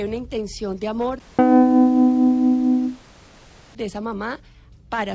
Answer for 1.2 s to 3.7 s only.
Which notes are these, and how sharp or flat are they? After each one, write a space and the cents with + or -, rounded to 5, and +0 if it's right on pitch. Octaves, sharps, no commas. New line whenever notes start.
B3 +40 D#4 +0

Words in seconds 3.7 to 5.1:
de esa mamá para